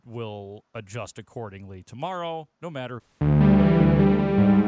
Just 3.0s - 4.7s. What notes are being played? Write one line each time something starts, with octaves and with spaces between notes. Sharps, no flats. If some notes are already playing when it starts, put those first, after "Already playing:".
D2
G3
E3
D2
G3
G3
G#2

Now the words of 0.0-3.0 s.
will adjust accordingly tomorrow, no matter